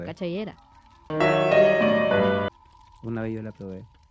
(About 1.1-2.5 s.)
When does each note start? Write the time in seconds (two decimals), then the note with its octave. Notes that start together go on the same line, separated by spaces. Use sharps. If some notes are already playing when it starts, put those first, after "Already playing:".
Already playing: D#3
1.20 F#3 E5
1.51 G3 D#5
1.81 A2 D5
2.11 G2 B4